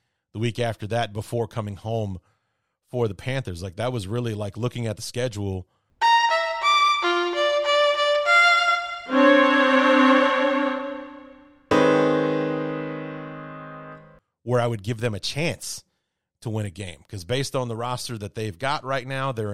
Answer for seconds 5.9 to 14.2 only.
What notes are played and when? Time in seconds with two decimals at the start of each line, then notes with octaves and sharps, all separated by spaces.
6.01 A#5
6.31 E5
6.62 D6
7.02 F4
7.35 D5
7.65 D5
7.97 D5
8.27 F5
9.09 C4 D4 C#5
11.71 D#3 G#3 C4 B4 C#5 D#5